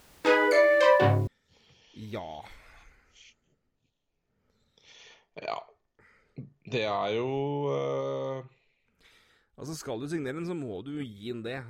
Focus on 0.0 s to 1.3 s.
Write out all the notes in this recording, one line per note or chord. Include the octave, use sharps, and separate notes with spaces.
D#4 G#4 B4 G#5
E4 D5 C7 C#7
C5 B5
G#2 C#3 F#4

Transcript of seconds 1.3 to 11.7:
Ja. Ja. Det er jo eh, Altså, skal du signere den, så må du gi den det.